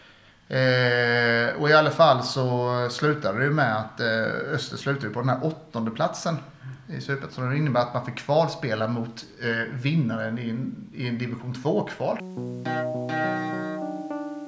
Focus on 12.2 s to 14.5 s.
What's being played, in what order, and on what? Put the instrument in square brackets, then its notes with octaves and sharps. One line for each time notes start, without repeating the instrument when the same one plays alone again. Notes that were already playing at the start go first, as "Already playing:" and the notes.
Already playing: [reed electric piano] F#3
B2
[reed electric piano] B2 [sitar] D#3
[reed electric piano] B2
[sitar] D#3
[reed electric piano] F#3
F#3
D4
D4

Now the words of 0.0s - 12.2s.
Eh, och i alla fall så slutade det ju med att eh, Öster slutade på den här åttonde platsen i Superettan. Det innebär att man fick kvalspela mot eh, vinnaren i en, i en division 2-kval